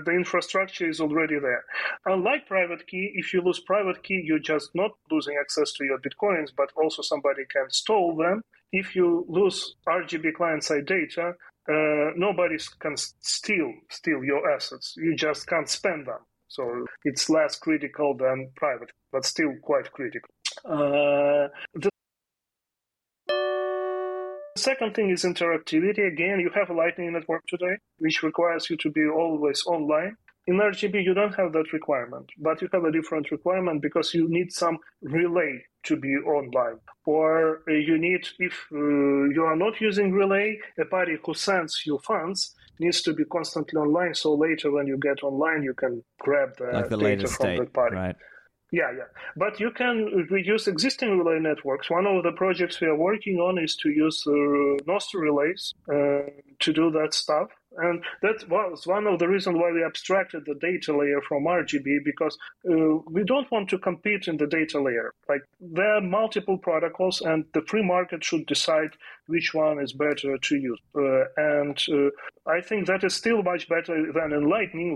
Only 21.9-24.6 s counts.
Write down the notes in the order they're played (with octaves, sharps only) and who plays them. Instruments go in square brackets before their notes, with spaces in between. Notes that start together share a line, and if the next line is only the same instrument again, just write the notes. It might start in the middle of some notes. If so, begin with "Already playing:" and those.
[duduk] F#4 [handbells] D5